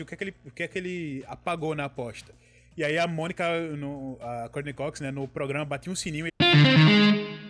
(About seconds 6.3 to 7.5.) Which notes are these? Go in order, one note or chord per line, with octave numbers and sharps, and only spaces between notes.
F4
D3
C4
D#3
G#3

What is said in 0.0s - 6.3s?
O que é que ele, o que é que ele apagou na aposta? E aí a Mônica, no, a Courtney Cox, né, no programa, batia um sininho e